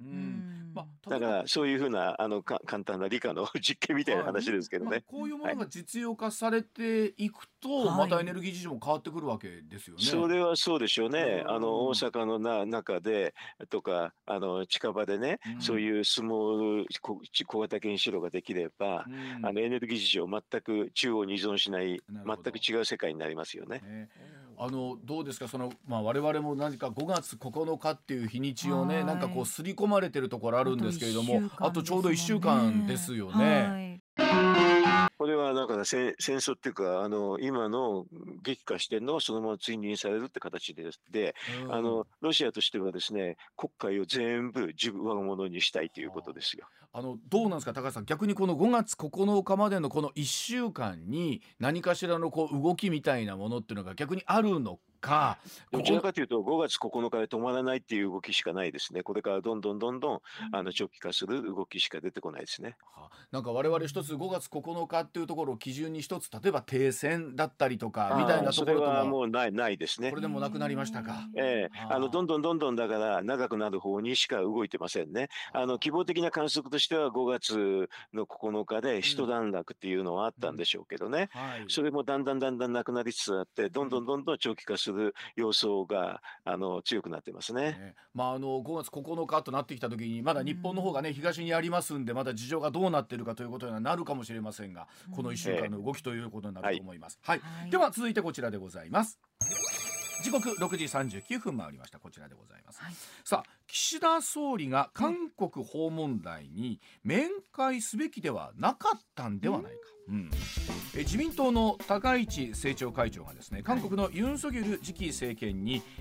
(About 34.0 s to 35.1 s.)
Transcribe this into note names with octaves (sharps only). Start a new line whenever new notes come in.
D4 D#5
F#3
F4 C5
F#3 G#5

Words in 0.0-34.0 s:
うんまあ、だからそういうふうなあのか簡単な理科の 実験みたいな話ですけどね、まあ、こういうものが実用化されていくと、はい、またエネルギー事情も変わってくるわけですよね。それはそうでしょうね。あの大阪のな中でとかあの近場でね、うん、そういうスモール小型原子炉ができれば、うん、あのエネルギー事情全く中央に依存しない全く違う世界になりますよね。ね。あのどうですか？その、まあ、我々も何か5月9日っていう日にちをねなんかこう刷り込まれてるところあるんですけれどもあとちょうど1週間ですよね。